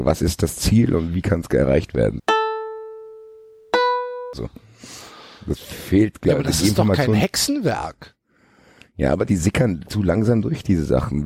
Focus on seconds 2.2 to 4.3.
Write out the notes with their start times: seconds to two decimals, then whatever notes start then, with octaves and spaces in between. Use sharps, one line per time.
2.28 A4
3.74 B4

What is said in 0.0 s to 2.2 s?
Was ist das Ziel und wie kann es erreicht werden?